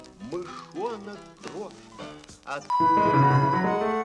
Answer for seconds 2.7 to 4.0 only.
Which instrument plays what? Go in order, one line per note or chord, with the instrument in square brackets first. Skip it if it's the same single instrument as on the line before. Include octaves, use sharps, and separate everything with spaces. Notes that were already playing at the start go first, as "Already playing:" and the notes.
Already playing: [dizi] B5
[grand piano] E3
G#3
E3
C#3
B2
C#3
E3
F#3
[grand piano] G#3 [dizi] F#5
[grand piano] A3